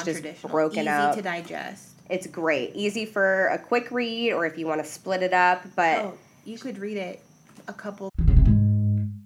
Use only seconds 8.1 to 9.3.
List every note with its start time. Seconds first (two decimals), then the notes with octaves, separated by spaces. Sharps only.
8.19 D#3
8.28 C#3
8.36 C3
8.45 G#2